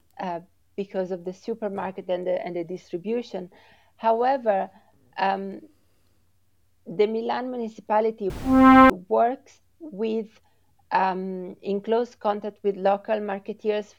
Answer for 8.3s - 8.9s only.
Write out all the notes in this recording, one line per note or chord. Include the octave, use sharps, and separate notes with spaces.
C4